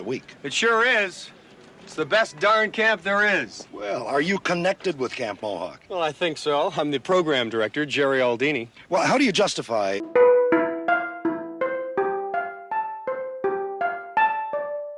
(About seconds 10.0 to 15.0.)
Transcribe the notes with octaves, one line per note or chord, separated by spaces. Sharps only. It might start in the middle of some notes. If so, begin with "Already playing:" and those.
Already playing: E4
B4
E4
F5
E4
C5
G4
F5
A5
C5
G4
F5
A5
D5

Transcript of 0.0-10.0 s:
week? It sure is. It's the best darn camp there is. Well, are you connected with Camp Mohawk? Well, I think so. I'm the program director, Jerry Aldini. Well, how do you justify